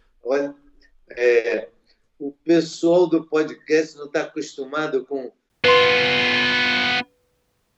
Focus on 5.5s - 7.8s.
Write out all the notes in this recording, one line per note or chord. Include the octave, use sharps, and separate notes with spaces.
B3 F4 B4 C6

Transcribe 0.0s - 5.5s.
olha, é, o pessoal do podcast não está acostumado com